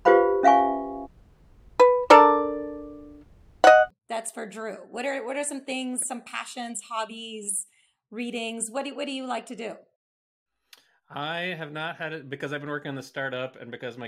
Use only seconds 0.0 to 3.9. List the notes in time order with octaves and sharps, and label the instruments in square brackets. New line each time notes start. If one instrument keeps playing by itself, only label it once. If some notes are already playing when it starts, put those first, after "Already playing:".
[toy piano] F4 G4 B4 C5 F5 B5
C#4 E5 F5 G#5 C#6
[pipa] B4
D4 A4 A#4 D5
D#5 F#5